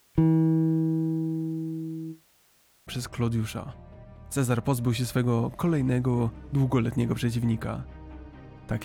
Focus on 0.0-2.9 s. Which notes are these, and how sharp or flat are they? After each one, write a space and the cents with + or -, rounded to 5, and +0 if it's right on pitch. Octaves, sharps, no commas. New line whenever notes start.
E3 -40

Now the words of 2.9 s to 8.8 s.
przez Klodiusza. Cezar pozbył się swego kolejnego, długoletniego przeciwnika. Tak